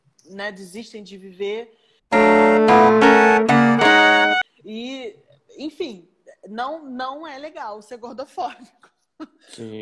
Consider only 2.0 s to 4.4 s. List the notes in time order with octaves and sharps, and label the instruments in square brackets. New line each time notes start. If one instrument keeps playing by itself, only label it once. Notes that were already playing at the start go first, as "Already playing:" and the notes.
[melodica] F#3 F5 A#5 [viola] A3 [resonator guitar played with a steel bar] D4
[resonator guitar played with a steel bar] A#2 F4 [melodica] B3 E4
[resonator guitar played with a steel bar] C#4 A#4 [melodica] F#5 G#5 A5
[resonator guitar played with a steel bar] C#3 F#5 [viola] A#3 [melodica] D5
[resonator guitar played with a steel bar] G#3 D#4 [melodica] C#5 A#5 [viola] F#5